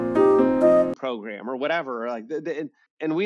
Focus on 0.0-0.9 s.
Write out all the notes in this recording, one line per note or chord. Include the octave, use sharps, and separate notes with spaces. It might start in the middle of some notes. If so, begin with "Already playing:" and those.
Already playing: A#2 F3 C4
D#4 G4
C4
F3 D#5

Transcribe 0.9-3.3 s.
program or whatever. Like, the, the, and we